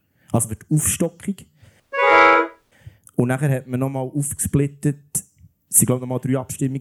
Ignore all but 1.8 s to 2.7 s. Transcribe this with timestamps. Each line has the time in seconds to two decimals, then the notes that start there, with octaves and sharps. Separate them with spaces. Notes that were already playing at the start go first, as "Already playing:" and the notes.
1.93 C#5
1.97 B4
2.02 G#4
2.06 A#4
2.11 E4